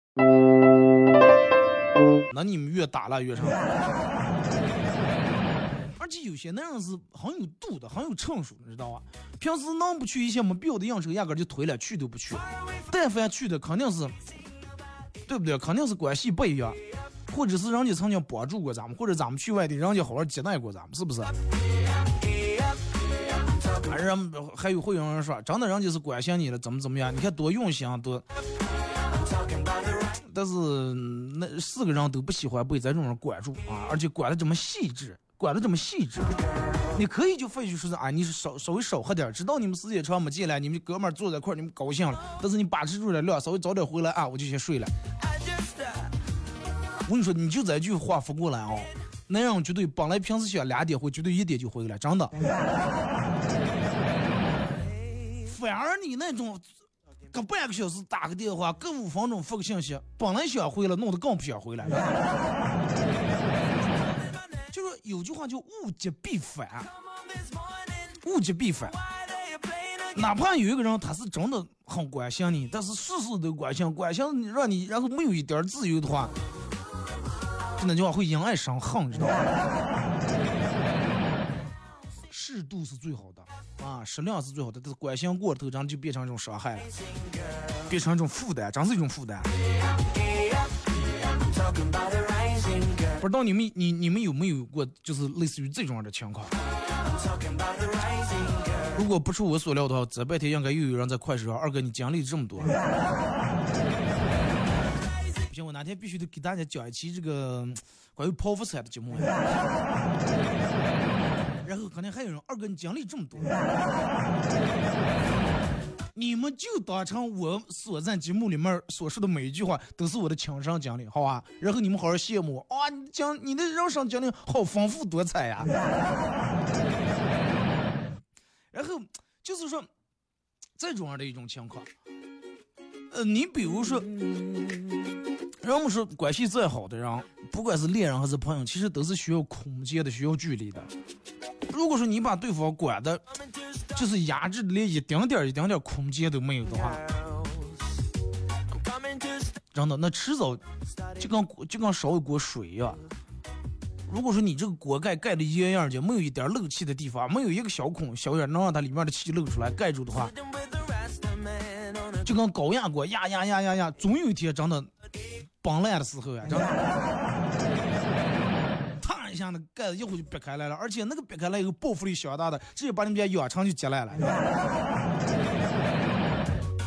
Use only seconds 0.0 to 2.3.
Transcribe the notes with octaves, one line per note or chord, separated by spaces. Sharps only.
C3 E5
E5
E5
D5
C5
D5
C5
D3 C5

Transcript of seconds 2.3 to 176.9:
那你们越打了越长。而且有些那样是很有度的，很有成熟，你知道吧？平时能不去一些没必要的应酬，压根就推了，去都不去。但凡去的，肯定是，对不对？肯定是关系不一样，或者是人家曾经帮助过咱们，或者咱们去外地，人家好好接待过咱们，是不是？还人还有会有人说，真的人家是关心你了，怎么怎么样？你看多用心，多。但是那四个人都不喜欢被这种人管住啊，而且管的这么细致。管的这么细致，你可以就废去说是啊，你是稍稍微少喝点，知道你们时间长没进来，你们哥们坐在一块，你们高兴了。但是你把持住了量，稍微早点回来啊，我就先睡了。我跟你说，你就这句话发过来啊，那样绝对本来平时想两点回，绝对一点就回来，真的。反而你那种隔半个小时打个电话，隔五分钟发个信息，本来想回了，弄得更不想回来。就是有句话叫物极必反，物极必反。哪怕有一个人他是真的很关心你，但是事事都关心，关心让你然后没有一点自由的话，那句话会因爱生恨，知道吗？适度是最好的啊，适量是最好的，但是关心过头，真就变成一种伤害了，变成一种负担，真是一种负担。不知道你们你你们有没有过就是类似于这种样的情况？如果不出我所料的话，这半天应该又有人在快手上。二哥，你经历这么多，哪天必须得给大家讲一期这个关于剖腹产的节目。然后可能还有人，二哥，你经历这么多。你们就当成我所在节目里面所说的每一句话都是我的亲身经历，好吧？然后你们好好羡慕啊！你讲你的人生经历好丰富多彩呀。然后就是说，这种样的一种情况，呃，你比如说，人们说关系再好的人，不管是恋人还是朋友，其实都是需要空间的，需要距离的。如果说你把对方管的，就是压制的连一丁点儿、一丁点儿空间都没有的话，真的，那迟早就跟就跟烧一锅水一样。如果说你这个锅盖盖的严严的，没有一点漏气的地方，没有一个小孔小眼能让它里面的气漏出来盖住的话，就跟高压锅压压压压压，总有一天真的崩烂的时候啊，真的。一下那盖子一会就别开来了，而且那个别开来以后报复力相当的，直接把你们家养成就接来了。